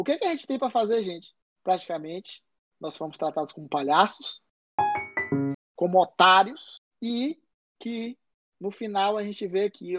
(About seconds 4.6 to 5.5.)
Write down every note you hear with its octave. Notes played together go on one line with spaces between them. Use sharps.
G#5
C#7
B6
C#3